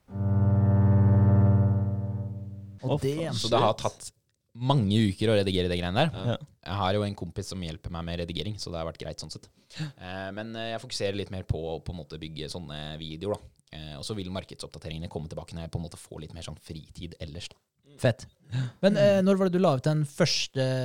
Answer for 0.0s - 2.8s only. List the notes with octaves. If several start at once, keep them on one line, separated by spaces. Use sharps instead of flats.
G2 A#2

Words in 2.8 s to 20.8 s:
Og det Så det har tatt mange uker å redigere det greiene der. Ja. Jeg har jo en kompis som hjelper meg med redigering, så det har vært greit sånn sett. Eh, men eh, jeg fokuserer litt mer på å på en måte bygge sånne videoer, da. Eh, og så vil markedsoppdateringene komme tilbake når jeg på en måte får litt mer sånn fritid ellers. da. Fett. Men eh, når var det du la ut den første